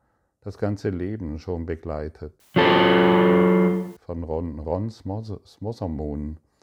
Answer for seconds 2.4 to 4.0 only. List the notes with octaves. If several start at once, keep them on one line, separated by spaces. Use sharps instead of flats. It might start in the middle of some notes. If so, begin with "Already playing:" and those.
F#3 F4 A4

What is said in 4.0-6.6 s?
von Ron, Ron Smossermoon.